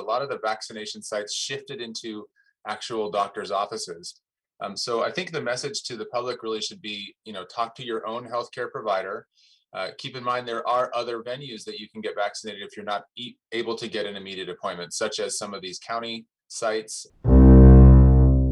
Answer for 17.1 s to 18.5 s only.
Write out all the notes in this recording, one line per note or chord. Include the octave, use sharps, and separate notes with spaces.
C2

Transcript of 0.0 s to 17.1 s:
a lot of the vaccination sites shifted into actual doctors' offices. Um, so I think the message to the public really should be, you know, talk to your own healthcare provider. Uh, keep in mind there are other venues that you can get vaccinated if you're not e- able to get an immediate appointment, such as some of these county sites